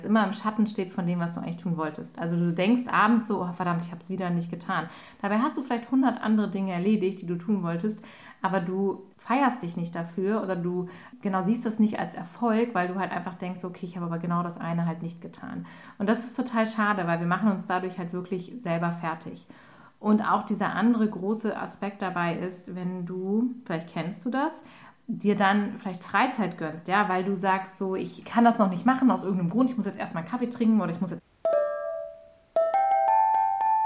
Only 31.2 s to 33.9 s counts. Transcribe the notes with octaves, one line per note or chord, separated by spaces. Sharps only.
E5
D5
E5
G5
G5
A5
G5
A5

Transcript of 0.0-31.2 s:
immer im Schatten steht von dem, was du eigentlich tun wolltest. Also du denkst abends so, oh, verdammt, ich habe es wieder nicht getan. Dabei hast du vielleicht hundert andere Dinge erledigt, die du tun wolltest, aber du feierst dich nicht dafür oder du genau siehst das nicht als Erfolg, weil du halt einfach denkst, okay, ich habe aber genau das eine halt nicht getan. Und das ist total schade, weil wir machen uns dadurch halt wirklich selber fertig. Und auch dieser andere große Aspekt dabei ist, wenn du, vielleicht kennst du das, dir dann vielleicht Freizeit gönnst, ja, weil du sagst so, ich kann das noch nicht machen aus irgendeinem Grund, ich muss jetzt erstmal einen Kaffee trinken oder ich muss jetzt